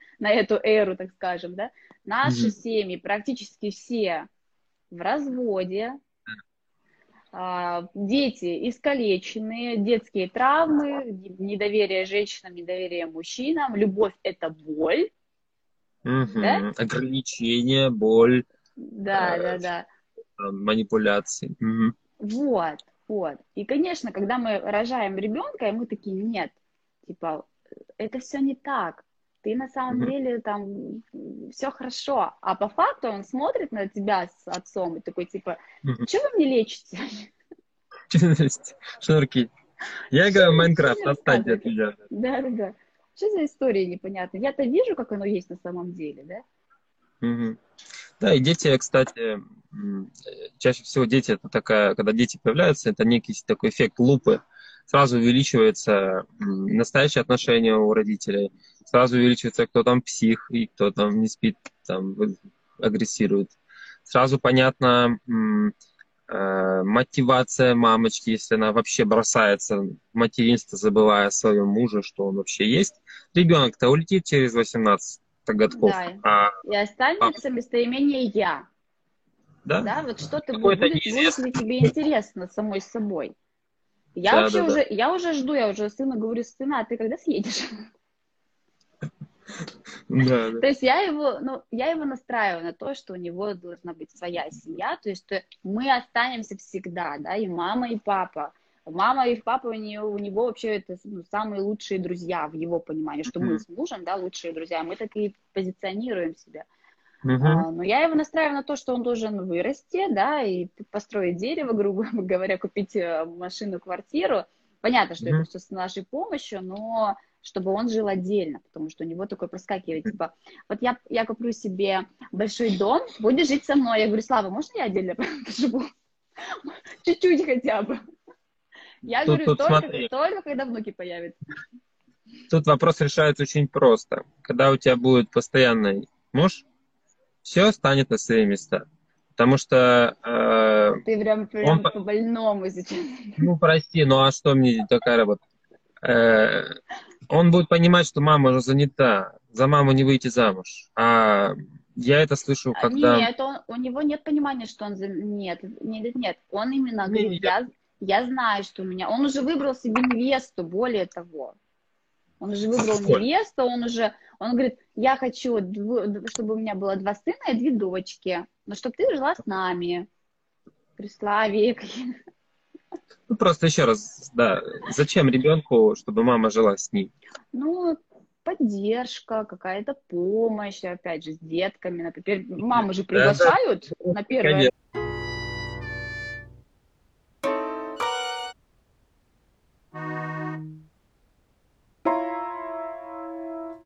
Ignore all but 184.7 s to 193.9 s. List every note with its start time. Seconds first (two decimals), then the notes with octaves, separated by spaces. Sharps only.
184.95 B1 G2 F4 G#4 B5
185.82 D5
187.43 C4 D#4 E4 A4 C#5
188.00 A#4 B4 F#5 A#5 D6 F#6
189.94 D#3 B3 D#4 F#4
192.05 E4 F4 C#5 A#5 C6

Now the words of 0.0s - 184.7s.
на эту эру, так скажем, да. Наши угу. семьи практически все в разводе, а, дети искалеченные, детские травмы, недоверие женщинам, недоверие мужчинам, любовь– это боль. Угу. Да? Ограничение, боль. Да, э, да, да манипуляции. Угу. Вот, вот. И, конечно, когда мы рожаем ребенка, и мы такие, нет, типа, это все не так. Ты на самом угу. деле там все хорошо. А по факту он смотрит на тебя с отцом и такой, типа, угу. что вы мне лечите? Шнурки. Я играю в Майнкрафт, отстаньте от меня. Да, да, да. Что за история непонятная? Я-то вижу, как оно есть на самом деле, да? Угу. Да, и дети, кстати, чаще всего дети, это такая, когда дети появляются, это некий такой эффект лупы. Сразу увеличивается настоящее отношение у родителей, сразу увеличивается, кто там псих и кто там не спит, там агрессирует. Сразу понятно э, мотивация мамочки, если она вообще бросается в материнство, забывая о своем муже, что он вообще есть. Ребенок-то улетит через 18 годков. Да. А, и останется а... местоимение «я». Да? Да, вот что ты будет, будет ли тебе интересно самой собой. Я да, вообще да, уже, да. я уже жду, я уже сыну говорю, сына, а ты когда съедешь? Да, да. То есть я его, ну, я его настраиваю на то, что у него должна быть своя семья, то есть мы останемся всегда, да, и мама, и папа. Мама и папа у, нее, у него вообще это ну, самые лучшие друзья в его понимании, что мы с мужем, да, лучшие друзья, мы так и позиционируем себя. Uh-huh. А, но я его настраиваю на то, что он должен вырасти, да, и построить дерево, грубо говоря, купить э, машину, квартиру. Понятно, что uh-huh. это все с нашей помощью, но чтобы он жил отдельно, потому что у него такое проскакивает, типа, вот я, я куплю себе большой дом, будешь жить со мной. Я говорю, Слава, можно я отдельно поживу? Чуть-чуть хотя бы. Я Тут- говорю, тут только, смотри. только когда внуки появятся. Тут вопрос решается очень просто. Когда у тебя будет постоянный муж, все станет на свои места. Потому что, э, Ты прям, прям Он по- по-больному сейчас. ну прости, ну а что мне такая работа? Э, он будет понимать, что мама уже занята, за маму не выйти замуж. А я это слышу, когда... Нет, он, у него нет понимания, что он... за- Нет, нет, нет. Он именно говорит, Нет. я, я знаю, что у меня... Он уже выбрал себе невесту, более того. Он уже выбрал невесту, он уже... Он говорит, я хочу, чтобы у меня было два сына и две дочки. Но чтобы ты жила с нами. При Славе. Ну, просто еще раз, да, зачем ребенку, чтобы мама жила с ним? Ну, поддержка, какая-то помощь, опять же, с детками. Например, маму же приглашают на первое Конечно.